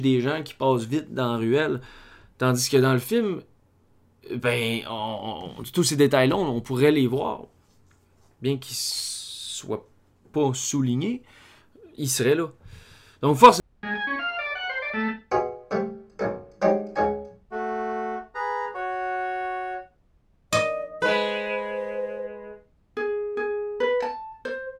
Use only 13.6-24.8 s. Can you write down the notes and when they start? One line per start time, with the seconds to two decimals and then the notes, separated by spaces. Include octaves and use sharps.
13.83 G#3
13.95 G#5
14.07 C#4
14.19 F5
14.39 D5
14.55 F#5
14.69 C5
14.82 D5
14.94 A3
15.32 B2 F4 F#4 G#4
15.71 C3 G3 A3
16.19 B1 F#2 A4
16.62 F#3 G#3 C4 D4 D#4 G4
16.96 C#2 C#3 C#4 G#5
17.51 A3 F#4
18.35 G#4 B4 A#5
18.74 F#4 C#5
20.53 D5 D#5
21.02 G#3 B4 C5
22.97 G#4
23.37 G#4
23.80 B4
24.02 A5
24.45 C5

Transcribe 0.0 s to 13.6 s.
des gens qui passent vite dans la ruelle. Tandis que dans le film, ben, tous ces détails-là, on, pourrait les voir. Bien qu'ils soient pas soulignés, ils seraient là. Donc, force